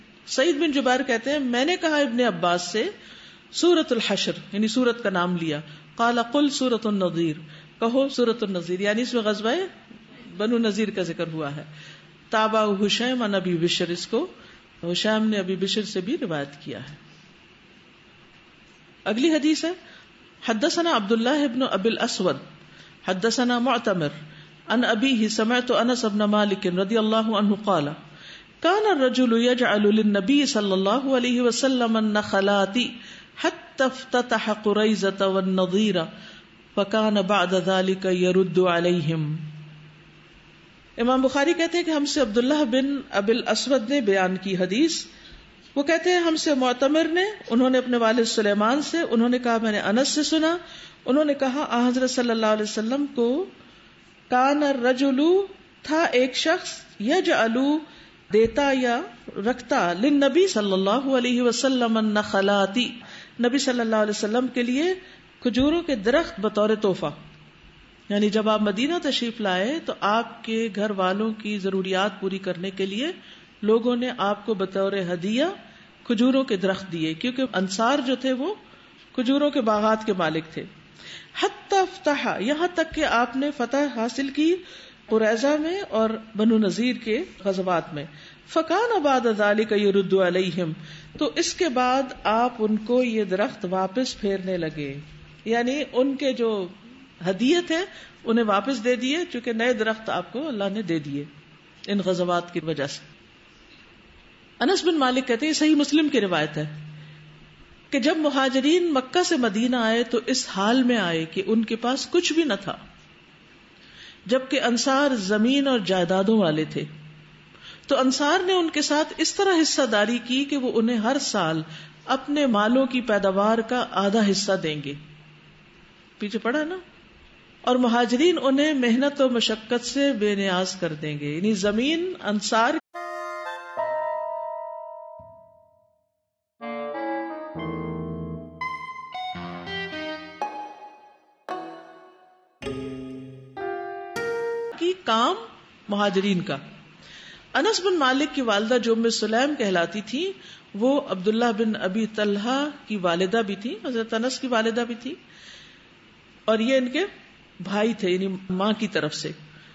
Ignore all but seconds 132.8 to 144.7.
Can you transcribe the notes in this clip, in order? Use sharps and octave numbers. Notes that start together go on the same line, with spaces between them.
F4 D#5 F5
C5 A5
D#5 E5 A#5 B5
D3 A#3
C#4 E4
D#4
E2 D#3 A3 C6
C6
F#5
F2
G4
D#4
G#5
E3 F#4
C3 C#4 G#4
F4 G4
A#4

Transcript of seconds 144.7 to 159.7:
کی کام مہاجرین کا۔ انس بن مالک کی والدہ جو ام سلیم کہلاتی تھی، وہ عبداللہ بن ابی طلحہ کی والدہ بھی تھی، حضرت انس کی والدہ بھی تھی، اور یہ ان کے بھائی تھے یعنی ماں کی طرف سے۔